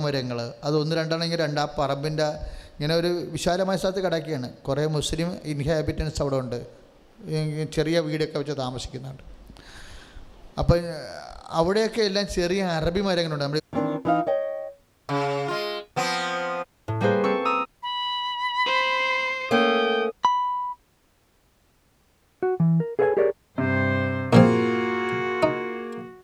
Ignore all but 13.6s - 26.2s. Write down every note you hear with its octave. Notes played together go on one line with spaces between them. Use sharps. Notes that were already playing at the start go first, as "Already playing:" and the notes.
D#3 E3 C4 D4
E3 D#4 F5
C#5 D#5 G5
C#3
G#3 F4
F3 B3 C4
A2
G3 A#3 G#4 B4 C5
C4 A4 C#6
A#5 D#6 E6
B5
C5 C7
A3 A#3 C#4 G5 D#6
B5
F#4
E3
A#4
G#4 A4 B4 C#5 F5 G#5
G4 G#4 A#4 C#5 D5
G2 C3 C5
A#2 F3 A#3 C4 F4 F#4 G#4
D#4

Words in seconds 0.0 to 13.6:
മരങ്ങൾ അത് ഒന്ന് രണ്ടാണെങ്കിൽ രണ്ട്. പറമ്പിന്റെ ഇങ്ങനെ ഒരു വിശാലമായ സ്ഥലത്ത് കിടക്കുകയാണ്. കുറേ മുസ്ലിം ഇൻഹാബിറ്റൻസ് അവിടെ ഉണ്ട്. ചെറിയ വീടൊക്കെ വെച്ച് താമസിക്കുന്നുണ്ട്. അപ്പം അവിടെയൊക്കെ എല്ലാം ചെറിയ അറബി മരങ്ങളുണ്ട്. നമ്മുടെ